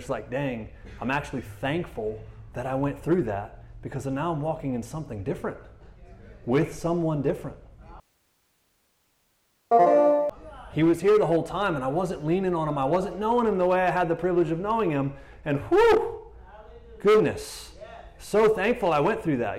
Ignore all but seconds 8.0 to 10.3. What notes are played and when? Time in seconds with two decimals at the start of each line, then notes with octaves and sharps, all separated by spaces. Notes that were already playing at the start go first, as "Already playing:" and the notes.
9.71 A#3
9.79 F3
9.86 D4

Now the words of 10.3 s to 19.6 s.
He was here the whole time, and I wasn't leaning on him. I wasn't knowing him the way I had the privilege of knowing him. And whoo, goodness, so thankful I went through that.